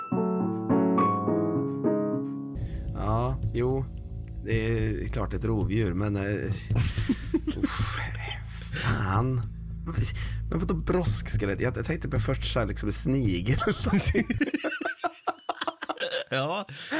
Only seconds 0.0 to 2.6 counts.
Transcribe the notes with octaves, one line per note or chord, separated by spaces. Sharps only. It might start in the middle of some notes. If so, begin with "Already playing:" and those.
Already playing: E6
F#3 A3
A2
F#3 A3 C#4
G#2 C#6
E3 G#3 D#4
C#3
G#3 D#4
C#3